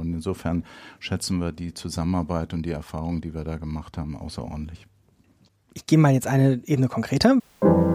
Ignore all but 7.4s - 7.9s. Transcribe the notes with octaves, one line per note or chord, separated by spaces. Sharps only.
F2 E3 G3 C5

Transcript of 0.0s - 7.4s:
Und insofern schätzen wir die Zusammenarbeit und die Erfahrungen, die wir da gemacht haben, außerordentlich ich gehe mal jetzt eine Ebene konkreter.